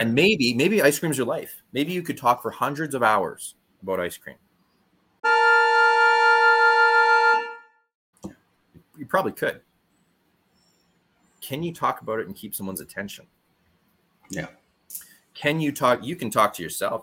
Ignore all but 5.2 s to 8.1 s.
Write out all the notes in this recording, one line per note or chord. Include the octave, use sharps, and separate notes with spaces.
A#4 A5 F6